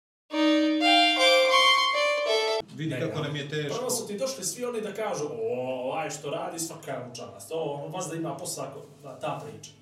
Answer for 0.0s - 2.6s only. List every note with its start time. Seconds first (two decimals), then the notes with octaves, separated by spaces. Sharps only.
0.32 D#4 D5
0.81 F5 G5
1.18 C5 D6
1.49 C6 C#6
1.94 D5
2.27 A4 E5